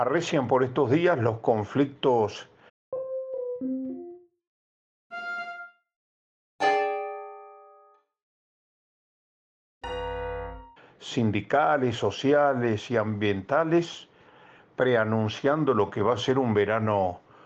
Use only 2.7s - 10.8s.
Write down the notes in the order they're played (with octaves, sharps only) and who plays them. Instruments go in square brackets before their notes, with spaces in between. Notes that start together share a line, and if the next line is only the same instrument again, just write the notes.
[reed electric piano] C5
B4
C4
F4
[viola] F5
[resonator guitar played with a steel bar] G#4 D5 G5 A5
[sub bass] G#1 [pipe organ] F2 [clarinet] B4 [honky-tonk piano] A#5